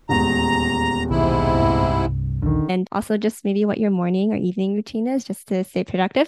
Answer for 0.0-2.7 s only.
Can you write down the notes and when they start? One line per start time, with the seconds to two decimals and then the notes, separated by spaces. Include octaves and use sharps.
0.09 D#1 E2 G#3 A#5
1.11 B1 G#2 C3 D#3 E4
1.53 C2 G2
2.42 A#1 D#2 D3 D#3